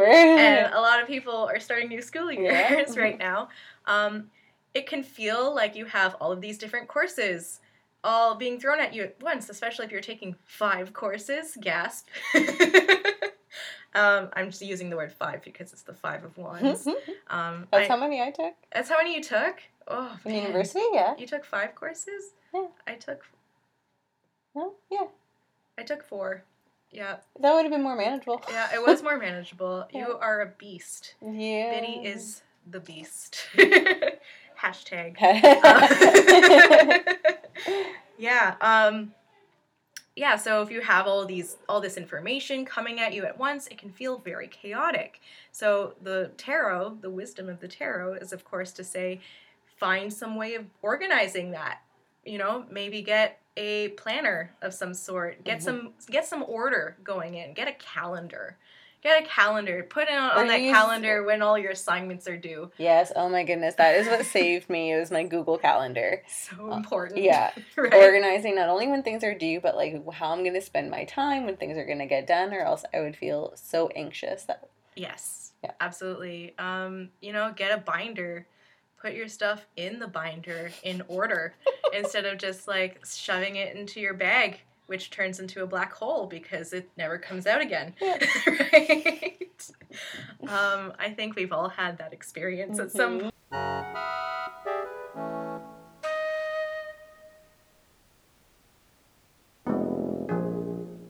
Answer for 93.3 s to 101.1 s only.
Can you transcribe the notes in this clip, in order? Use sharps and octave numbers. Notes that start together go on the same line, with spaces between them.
F#2 C#3 C#4 A#5 F#6
F#5
E5 F#5 B5 D#6 F6
G4 G#4 D5 E5
B4
E3 A3 C#4
D#5
F1 G#3 B3
A#1 F3 G#4